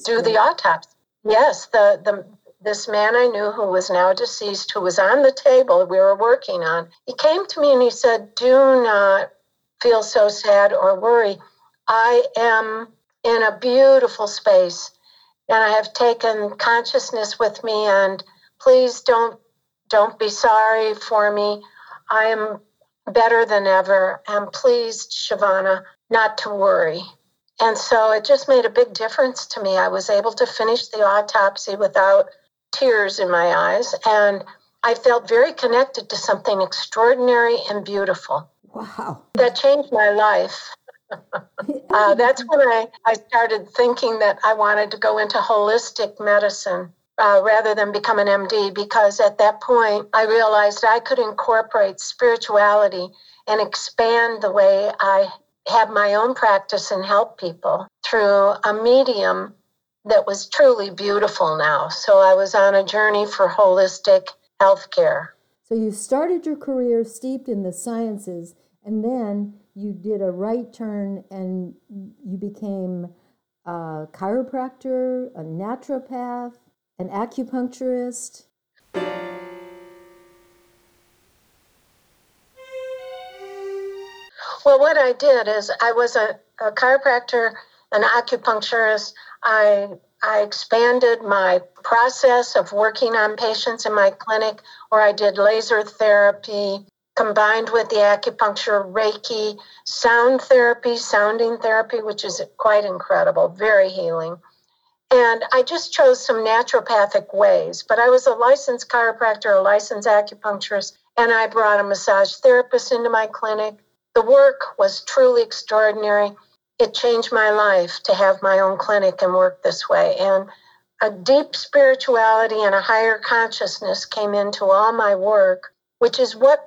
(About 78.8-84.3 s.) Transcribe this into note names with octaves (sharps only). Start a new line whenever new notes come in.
F3 F#3 D5
C5
F#5
G4
A#5